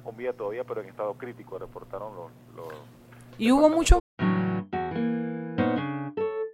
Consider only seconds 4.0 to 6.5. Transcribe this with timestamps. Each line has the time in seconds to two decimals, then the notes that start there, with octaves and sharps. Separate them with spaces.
4.19 A2 C#3 E3 F#3 D4
4.73 E2 F#4
4.91 E3 A#3
5.58 A#2 B3 D#4 C5 C#5
5.76 C#3 D4
6.17 A4 C#5